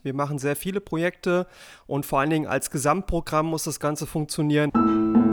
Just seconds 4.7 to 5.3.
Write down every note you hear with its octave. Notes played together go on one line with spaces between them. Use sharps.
A2 E6
A2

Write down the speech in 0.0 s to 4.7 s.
Wir machen sehr viele Projekte und vor allen Dingen als Gesamtprogramm muss das Ganze funktionieren.